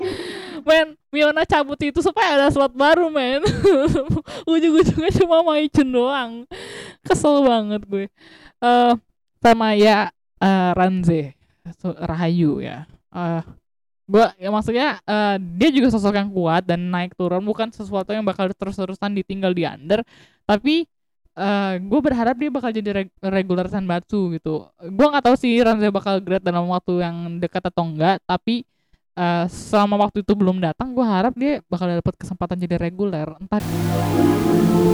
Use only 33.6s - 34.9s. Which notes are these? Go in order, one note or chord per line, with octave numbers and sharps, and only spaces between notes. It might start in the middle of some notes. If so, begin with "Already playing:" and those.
Already playing: G#2 E3 B3 D4 F4
E4 G#4
G#2 F3 A3 F4 A4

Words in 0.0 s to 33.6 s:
Men Miona cabut itu supaya ada slot baru men. Ujung-ujungnya cuma Maicun doang. Kesel banget gue. Eh sama ya eh, Ranze Rahayu ya. Eh gua ya maksudnya eh, dia juga sosok yang kuat dan naik turun bukan sesuatu yang bakal terus-terusan ditinggal di under. Tapi eh gue berharap dia bakal jadi reg- regular Sanbatsu gitu. Gua nggak tahu sih Ranze bakal grade dalam waktu yang dekat atau enggak tapi eh, selama waktu itu belum datang gue harap dia bakal dapat kesempatan jadi reguler entah